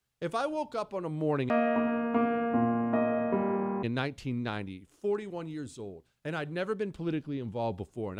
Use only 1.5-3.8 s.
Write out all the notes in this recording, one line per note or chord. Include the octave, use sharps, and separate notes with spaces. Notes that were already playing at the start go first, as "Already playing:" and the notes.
Already playing: A#3 D#5
A#3
A#3
A#2
A#3 D#5
G3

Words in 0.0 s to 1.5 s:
If I woke up on a morning